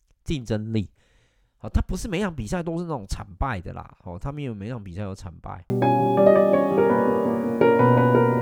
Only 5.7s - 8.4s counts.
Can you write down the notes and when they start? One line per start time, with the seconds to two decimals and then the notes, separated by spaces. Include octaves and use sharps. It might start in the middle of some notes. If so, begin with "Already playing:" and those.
Already playing: B2 G3
5.81 C#4 G#5
6.00 G3
6.17 G3 D5
6.26 D#5
6.36 G3 D5
6.53 C#4 C#5
6.71 G3
6.78 A#4
6.90 A#3 B4
7.07 A#3
7.25 A#3
7.43 A#3
7.61 C#4 A#4
7.79 B2 B4
7.97 C#4 B4
8.15 A#3 A#4